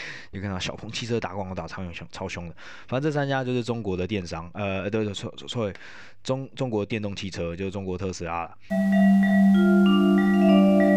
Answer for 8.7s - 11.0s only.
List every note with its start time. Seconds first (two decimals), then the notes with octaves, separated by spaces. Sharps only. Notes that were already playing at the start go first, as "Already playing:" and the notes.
Already playing: G3 E5
8.92 G3 F5
9.23 G3
9.54 F4
9.86 D4
10.18 G3
10.34 F5
10.42 E5
10.49 D4 D5
10.80 G3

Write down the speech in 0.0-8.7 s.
你看到小鹏汽车打广告打超凶超凶的。反正这三家就是中国的电商，呃，对对错错，中中国电动汽车就是中国特斯拉。